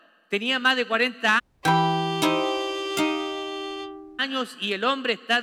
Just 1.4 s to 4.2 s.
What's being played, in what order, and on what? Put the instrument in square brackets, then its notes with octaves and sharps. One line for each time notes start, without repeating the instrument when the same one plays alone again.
[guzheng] E3 [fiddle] G4 [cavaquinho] G5 B5
[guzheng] D#4 E4 C5
D#4 F5